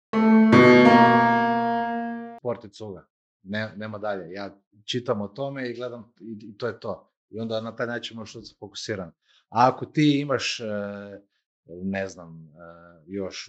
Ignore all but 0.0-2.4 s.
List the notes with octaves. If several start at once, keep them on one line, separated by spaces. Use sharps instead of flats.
A3
B2
A#3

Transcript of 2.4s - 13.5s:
sport i cuga. Ne, nema dalje. Ja čitam o tome i gledam i, i to je to. I onda na taj način možeš se fokusiran. Ako ti imaš, e, ne znam, e, još